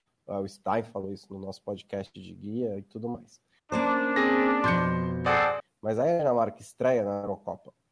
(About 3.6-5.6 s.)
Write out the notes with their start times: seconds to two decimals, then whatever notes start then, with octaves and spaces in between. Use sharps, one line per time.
3.72 A#3 C#4 D4 C5
4.16 C4 G#4 A#6
4.64 F2 B2 C6 G6 C#7
5.26 C4 G#4 A4 D5 F#5